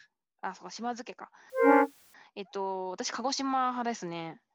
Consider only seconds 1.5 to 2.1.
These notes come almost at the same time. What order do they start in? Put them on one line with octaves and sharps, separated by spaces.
C5 A#4 C#4 D4